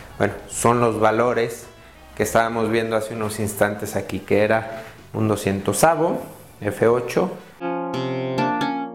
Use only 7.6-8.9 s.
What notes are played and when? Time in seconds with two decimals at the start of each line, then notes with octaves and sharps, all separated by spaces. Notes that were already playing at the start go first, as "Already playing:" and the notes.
Already playing: F3 C#4
7.94 C3
8.38 A#3 D4
8.61 C#4